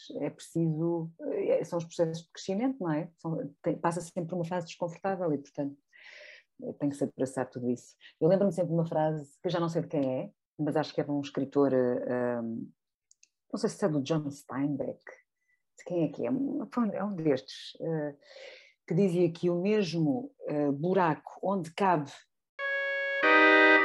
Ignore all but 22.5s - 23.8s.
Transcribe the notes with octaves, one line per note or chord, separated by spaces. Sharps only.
C#5
D#4 G4 B4 D5 D#5